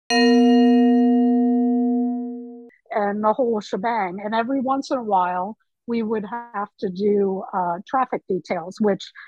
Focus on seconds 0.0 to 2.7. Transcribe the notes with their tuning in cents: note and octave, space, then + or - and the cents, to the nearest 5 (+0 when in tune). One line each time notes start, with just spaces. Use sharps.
B3 +0 A#4 +0 F5 +30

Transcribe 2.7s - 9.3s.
and the whole shebang. And every once in a while, we would have to do uh, traffic details, which